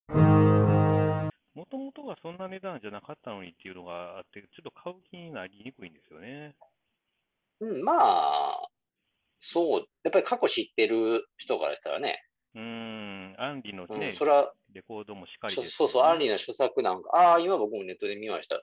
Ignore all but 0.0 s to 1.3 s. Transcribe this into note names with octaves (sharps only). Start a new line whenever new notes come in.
G#2 D#3
D#3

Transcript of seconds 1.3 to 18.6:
もともとはそんな値段じゃなかったのにっていうのがあって、ちょっと買う気になりにくいんですよね。うん、まあ、そう、やっぱり過去知ってる人からしたらね、うーん、アンリのうんね、それは、レコードもしっかりそですそうそう、アンリ。リの著作なんか、ああ、今僕もネットで見ました。